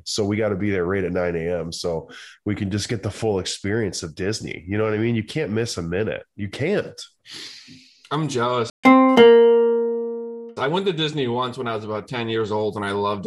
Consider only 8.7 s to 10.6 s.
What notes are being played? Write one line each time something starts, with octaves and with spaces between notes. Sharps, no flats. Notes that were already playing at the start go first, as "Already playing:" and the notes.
C4
A#3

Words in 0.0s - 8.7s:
So we got to be there right at 9 a.m. So we can just get the full experience of Disney. You know what I mean? You can't miss a minute. You can't. I'm jealous.